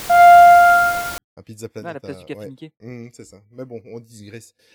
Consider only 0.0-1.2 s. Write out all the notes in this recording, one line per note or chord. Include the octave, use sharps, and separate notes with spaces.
F5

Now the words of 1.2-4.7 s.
un pizza planète. Ah, la place à- du Café ouais. Hum, c'est ça. Mais bon, on digresse.